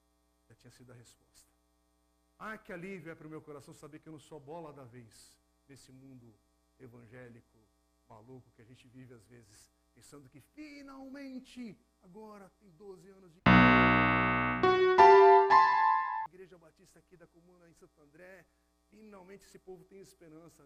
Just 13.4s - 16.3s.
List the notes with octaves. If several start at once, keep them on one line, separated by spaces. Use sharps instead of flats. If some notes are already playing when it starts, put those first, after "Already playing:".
B1
F#4
G4 F5 A5 B5
G#5 A5 B5 C6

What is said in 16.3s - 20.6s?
igreja batista aqui da comuna em Santo André, finalmente esse povo tem esperança.